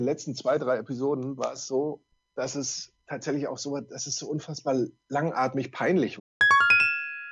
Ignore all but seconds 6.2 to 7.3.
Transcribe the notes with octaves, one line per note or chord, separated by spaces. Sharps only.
G#6
C#6
F6
D#7
E7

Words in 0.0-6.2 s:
letzten zwei, drei Episoden war es so, dass es tatsächlich auch so, dass es so unfassbar langatmig peinlich